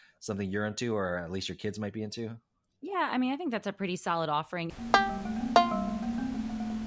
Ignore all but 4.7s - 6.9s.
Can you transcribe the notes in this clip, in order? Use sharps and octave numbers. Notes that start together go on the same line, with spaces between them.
A#3
A3 G4
G3
A3
A#3
C4
A#3 F4
G3
A3
A#3
C4
A3
A3
A3
A3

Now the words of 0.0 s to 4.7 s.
something you're into, or at least your kids might be into? Yeah, I mean, I think that's a pretty solid offering.